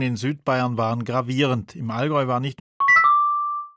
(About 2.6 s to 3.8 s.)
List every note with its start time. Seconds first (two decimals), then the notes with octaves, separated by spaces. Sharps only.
2.80 C#6
2.88 B6
2.96 E6
3.04 D6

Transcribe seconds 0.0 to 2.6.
in Südbayern waren gravierend. Im Allgäu war nicht